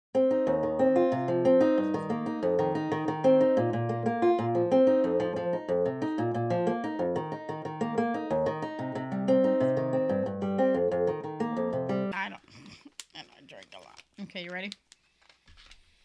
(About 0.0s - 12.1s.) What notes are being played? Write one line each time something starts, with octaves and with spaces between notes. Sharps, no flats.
C4
D#4
D#2
D#3
C4
F4
C3
F3
C4
D#4
G2
D#3
A#3
D#4
F2
D#3
D#4
D#3
D#3
C4
D#4
A#2
A#2
A#3
A#3
F4
A#2
F3
C4
D#4
F2
F3
F3
D#4
F2
C3
D#4
A#2
A#2
F3
A#3
D#4
F2
D#3
D#4
D#3
D#3
A#3
A#3
D#4
D#2
D#3
D#4
C3
C3
G3
C4
D#4
C3
D#3
C4
G2
G2
G3
C4
F2
F2
D#3
D#3
A#3
F2
C3
G3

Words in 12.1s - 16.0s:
I don't. And I drank a lot. Okay, you ready?